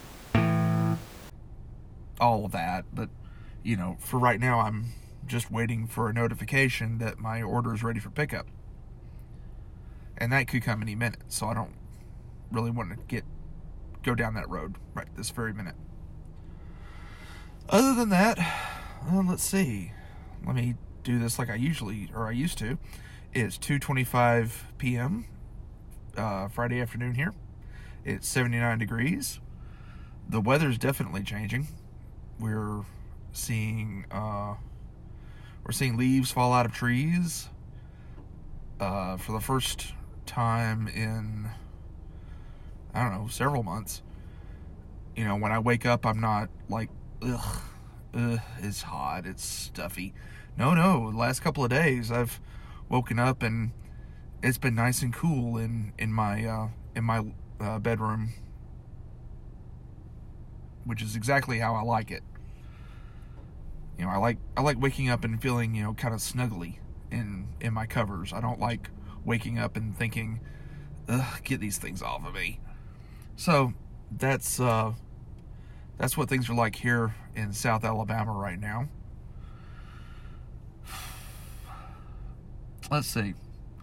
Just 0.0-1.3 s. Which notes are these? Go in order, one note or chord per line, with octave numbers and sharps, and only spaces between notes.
A2 E3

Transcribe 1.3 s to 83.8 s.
all of that. But, you know, for right now, I'm just waiting for a notification that my order is ready for pickup. And that could come any minute. So I don't really want to get go down that road right this very minute. Other than that, well, let's see. Let me do this like I usually or I used to. It's 2:25 p.m. Uh, Friday afternoon here. It's 79 degrees. The weather's definitely changing we're seeing uh, we're seeing leaves fall out of trees uh, for the first time in I don't know several months. You know, when I wake up, I'm not like ugh, ugh, it's hot, it's stuffy. No, no. The last couple of days, I've woken up and it's been nice and cool in in my uh, in my uh, bedroom which is exactly how I like it. You know, I like I like waking up and feeling, you know, kind of snuggly in in my covers. I don't like waking up and thinking, "Ugh, get these things off of me." So, that's uh that's what things are like here in South Alabama right now. Let's see.